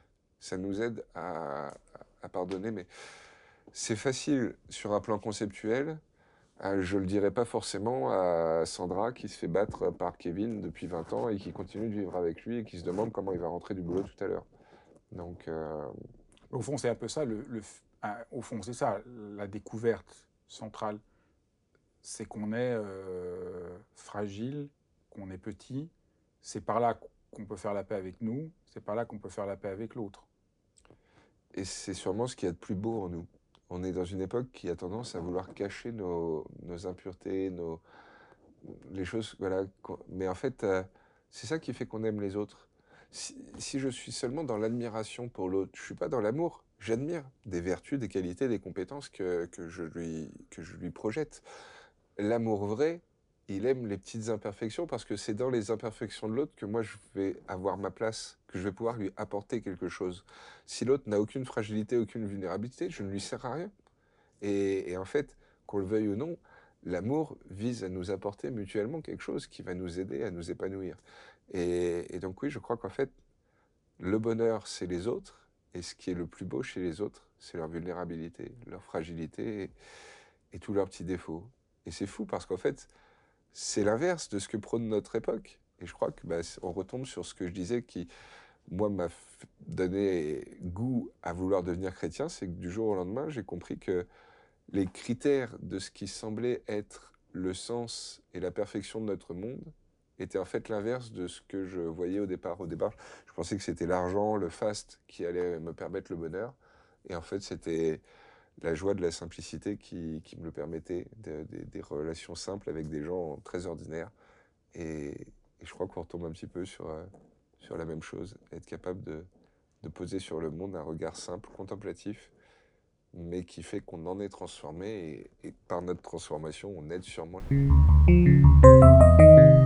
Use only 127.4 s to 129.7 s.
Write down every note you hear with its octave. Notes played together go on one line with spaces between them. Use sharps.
C#3
D2
D2
F3
C#3
D2
C3 C5
E2 E5
E2 D#5
D#3 D#5
C3